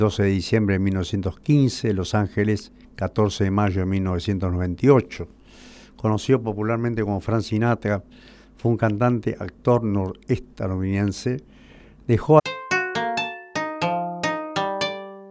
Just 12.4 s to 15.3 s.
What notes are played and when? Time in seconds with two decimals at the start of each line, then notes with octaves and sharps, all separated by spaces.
12.46 C5
12.71 F#4
12.95 A#3
13.17 A5
13.55 D#4
13.82 F3
14.23 D#4
14.56 G3
14.81 D5